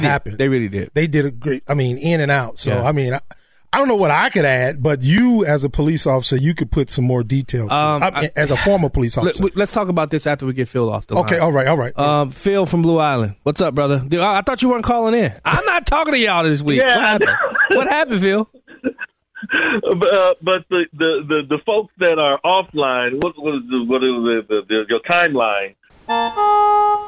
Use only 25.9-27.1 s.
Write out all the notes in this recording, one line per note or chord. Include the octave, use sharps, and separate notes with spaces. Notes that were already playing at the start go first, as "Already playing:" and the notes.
A#3 A5
G#4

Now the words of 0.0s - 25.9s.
happened, They really did. they did a great. I mean, in and out. So Yeah. I mean, I, I don't know what I could add, but you as a police officer, you could put some more detail. Um, I I- as a former police officer, Let, officer. us talk about this after we get Phil off the line. Okay, all right, all right. Um, Phil from Blue Island. What's up, brother? Dude, I, I thought you weren't calling in. I'm not talking to y'all this week. Yeah, what, happened? what happened, Phil? But, uh, but the, the, the, the folks that are offline, what was the, what is the, the, the your timeline?